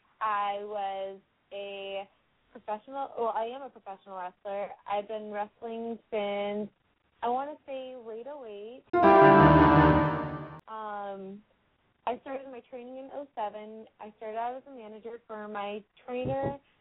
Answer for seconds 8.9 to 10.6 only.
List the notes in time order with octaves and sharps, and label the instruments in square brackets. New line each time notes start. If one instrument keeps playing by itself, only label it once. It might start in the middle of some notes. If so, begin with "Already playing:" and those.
[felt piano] F4
[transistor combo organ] G3 [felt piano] E4
[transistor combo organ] D3
D#2
D3
D#2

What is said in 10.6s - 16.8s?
Um, I started my training in 07. I started out as a manager for my trainer,